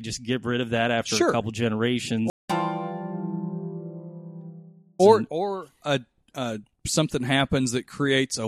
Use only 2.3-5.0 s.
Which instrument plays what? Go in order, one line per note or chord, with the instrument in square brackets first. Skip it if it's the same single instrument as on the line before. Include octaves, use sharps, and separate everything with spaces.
[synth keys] E3 F3 G3 [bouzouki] F4 G5 A5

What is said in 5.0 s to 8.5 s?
or and- or a, a something happens that creates a